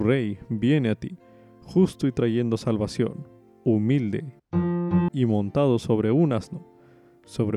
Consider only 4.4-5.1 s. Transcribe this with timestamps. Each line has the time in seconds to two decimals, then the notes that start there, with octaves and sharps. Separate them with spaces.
4.53 F3
4.91 F3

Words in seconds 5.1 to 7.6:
y montado sobre un asno, sobre